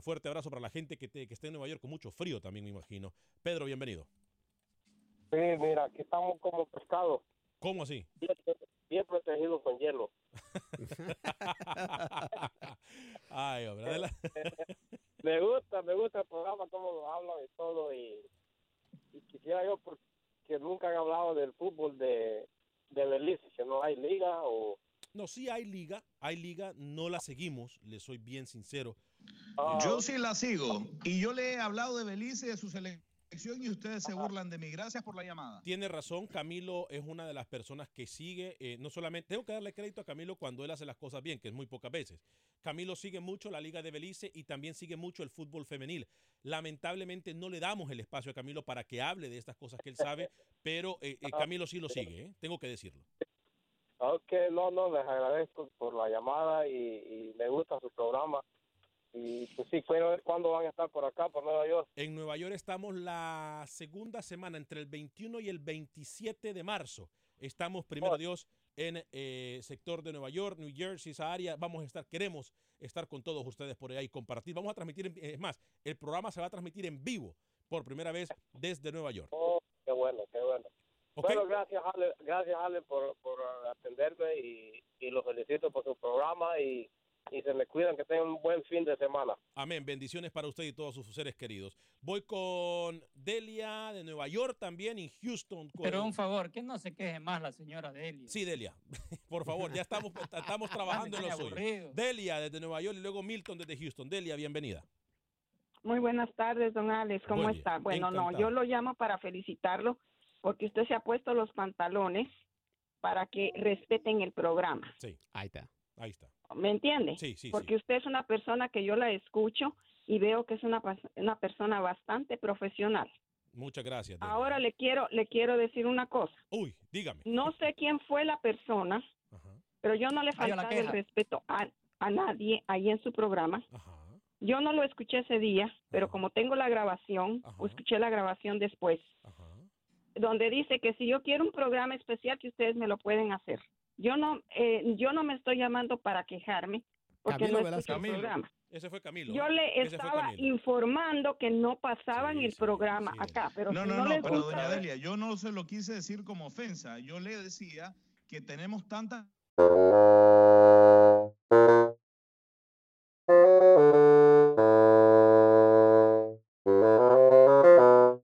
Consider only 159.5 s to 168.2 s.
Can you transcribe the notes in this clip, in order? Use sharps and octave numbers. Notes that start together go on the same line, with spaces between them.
F2
F2
F#2
G#2
A#2
A#2
F3
F#3
F#3
D3
D3
A2
G2
A2
B2
B2
C3
C3
C#3
F3
B2